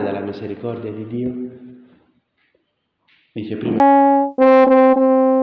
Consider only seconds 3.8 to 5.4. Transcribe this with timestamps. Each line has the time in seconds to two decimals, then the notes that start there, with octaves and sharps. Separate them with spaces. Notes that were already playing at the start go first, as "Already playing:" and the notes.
Already playing: C#4
4.39 C4
4.67 C4
4.96 C4